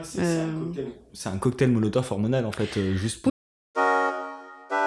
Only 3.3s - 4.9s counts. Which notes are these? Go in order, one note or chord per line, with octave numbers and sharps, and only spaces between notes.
C#4 F#4 A#4 D#5
D4 G4 B4 E5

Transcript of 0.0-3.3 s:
Euh, C'est un cocktail molotov hormonal en fait, euh, juste pour.